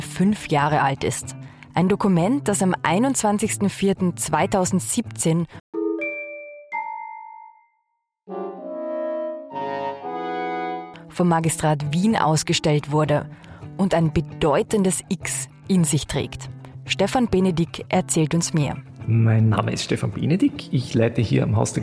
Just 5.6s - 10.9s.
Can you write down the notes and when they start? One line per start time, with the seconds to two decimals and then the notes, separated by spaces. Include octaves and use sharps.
5.74 E4 G#4 A4
5.99 D5 D7
6.72 A5 A#5 C7
8.28 F#3 G3 D4 F4 G4 G#4
8.58 B3 C#4 E4 C#5 D#5
9.51 G#1 C#3 A#5
10.02 F2 E4 G#4 B4 F#5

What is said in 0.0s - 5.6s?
fünf Jahre alt ist. Ein Dokument, das am 21.04.2017